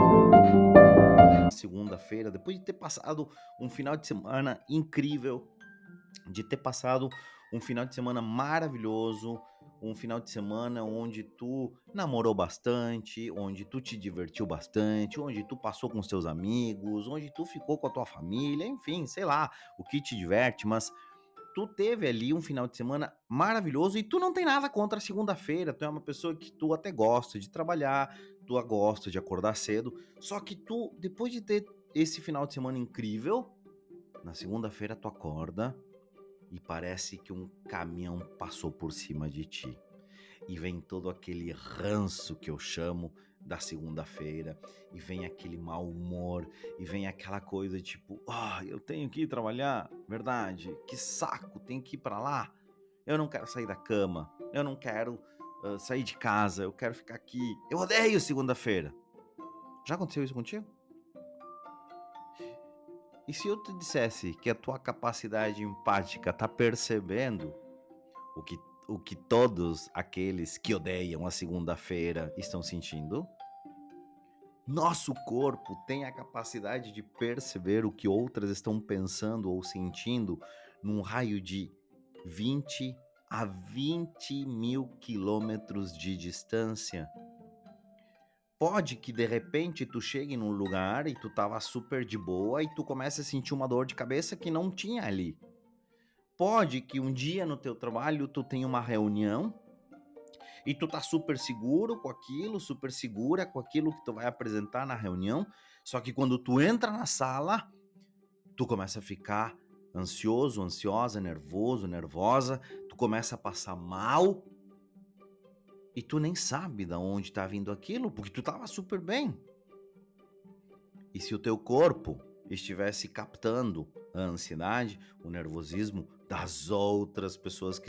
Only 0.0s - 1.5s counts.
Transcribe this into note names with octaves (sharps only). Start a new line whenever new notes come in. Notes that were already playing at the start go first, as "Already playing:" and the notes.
Already playing: A1 G2 F3 A5 C6
A3
G2 F5
G3
A1 D5
A1
F2 F5